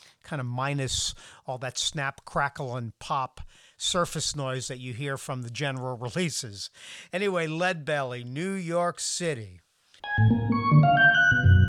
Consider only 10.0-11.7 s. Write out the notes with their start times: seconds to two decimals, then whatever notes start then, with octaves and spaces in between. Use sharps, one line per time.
10.04 G#5
10.18 A2
10.31 A#3
10.52 C#6
10.72 D3
10.83 F5
10.97 G6
11.15 F#6
11.31 B2
11.44 F#2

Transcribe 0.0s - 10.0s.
kind of minus all that snap, crackle, and pop surface noise that you hear from the general releases. Anyway, Lead Belly, New York City.